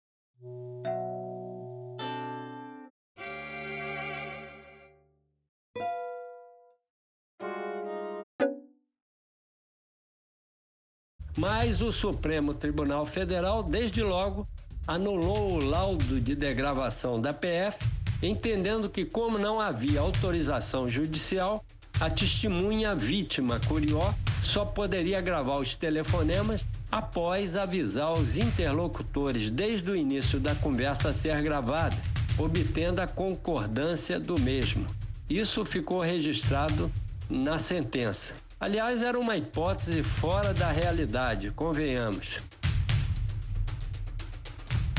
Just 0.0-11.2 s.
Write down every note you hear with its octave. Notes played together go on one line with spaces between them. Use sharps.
B2
B1 E5 F#5
C4 D4 A4
D2 G4 C#5 F5
B4 F5
G3 G#3 F4 F#4
D#4
B3 C#4 D4 G4 B4 C#5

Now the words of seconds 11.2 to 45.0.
Mas o Supremo Tribunal Federal, desde logo, anulou o laudo de degravação da PF, entendendo que, como não havia autorização judicial, a testemunha vítima Curió só poderia gravar os telefonemas após avisar os interlocutores desde o início da conversa a ser gravada, obtendo a concordância do mesmo. Isso ficou registrado na sentença. Aliás, era uma hipótese fora da realidade, convenhamos.